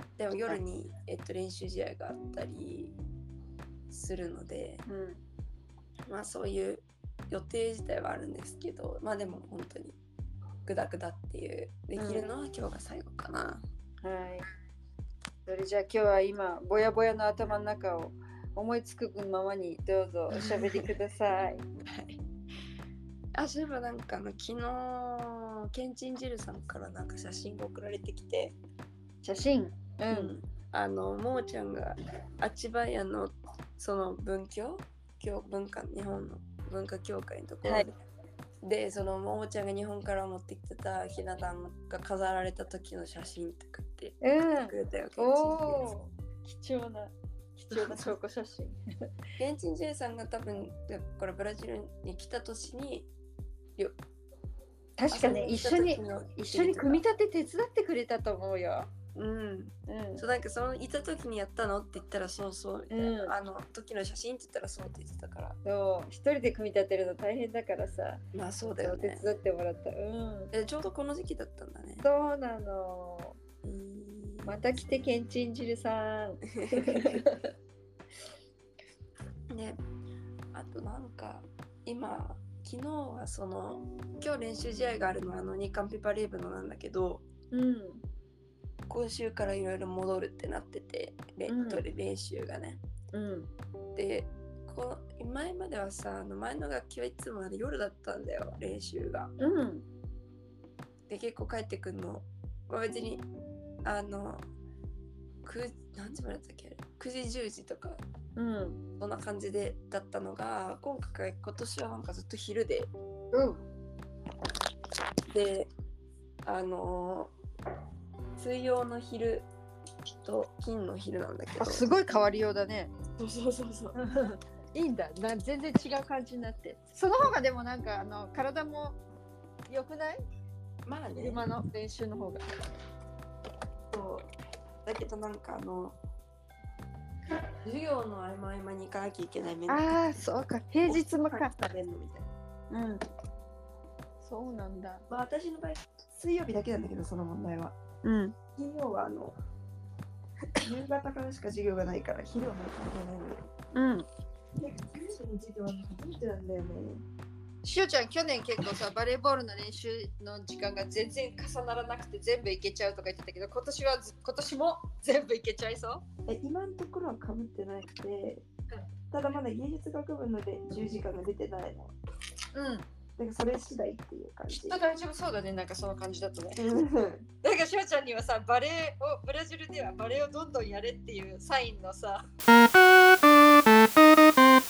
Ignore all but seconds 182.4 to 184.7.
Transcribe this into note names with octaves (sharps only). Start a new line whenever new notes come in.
A#3
F#4
D4
A3
D#4
D#4
C4